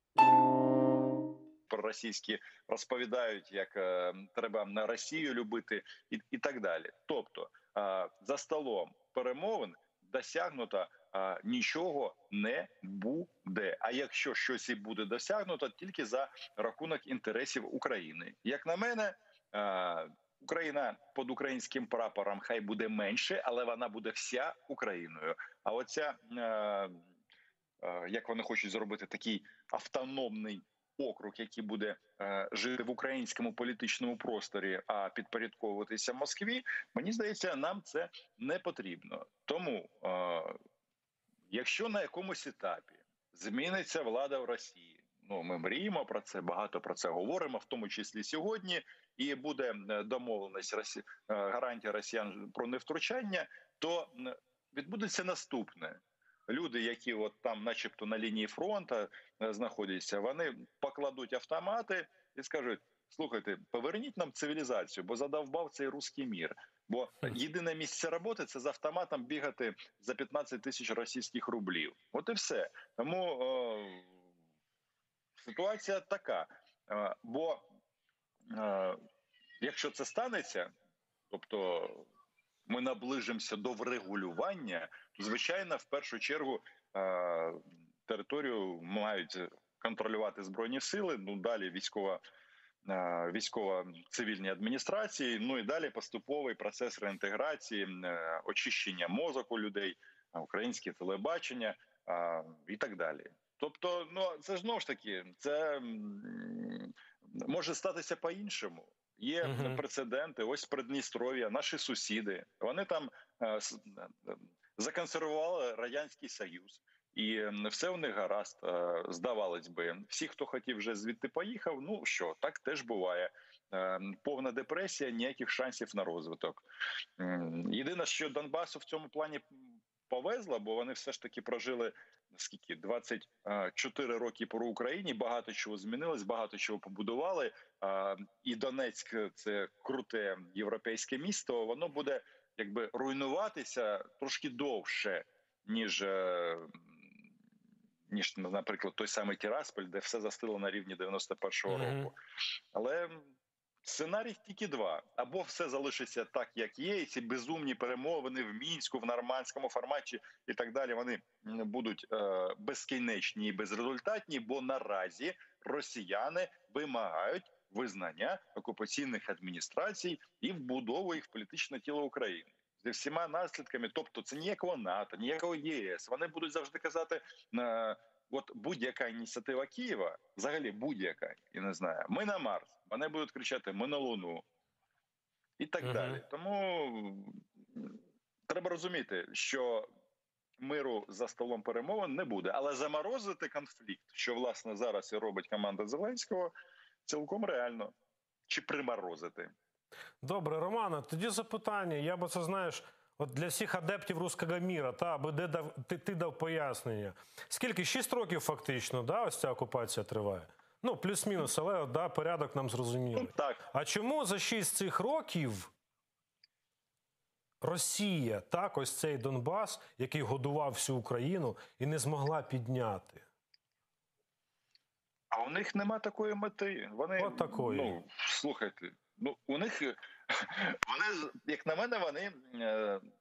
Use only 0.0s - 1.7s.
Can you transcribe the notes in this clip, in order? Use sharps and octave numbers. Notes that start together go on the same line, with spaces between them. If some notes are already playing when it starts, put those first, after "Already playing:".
C3 D4 D#4 A5